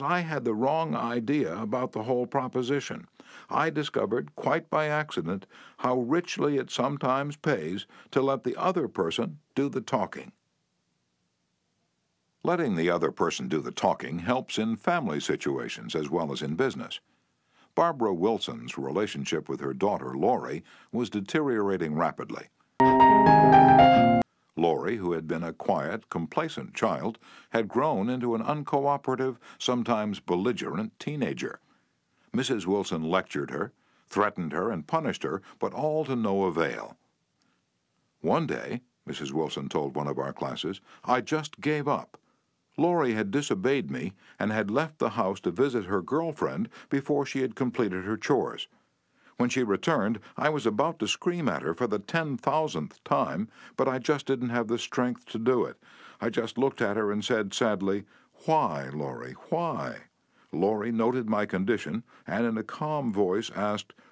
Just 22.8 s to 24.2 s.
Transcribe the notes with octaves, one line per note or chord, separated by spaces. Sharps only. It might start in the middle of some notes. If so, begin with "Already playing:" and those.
Already playing: C3 A#5
C3
A#5
G#3
D#3 G#5
C3
G5
C3
G5
C4 F5
A#2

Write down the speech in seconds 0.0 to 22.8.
I had the wrong idea about the whole proposition. I discovered, quite by accident, how richly it sometimes pays to let the other person do the talking. Letting the other person do the talking helps in family situations as well as in business. Barbara Wilson's relationship with her daughter, Lori, was deteriorating rapidly.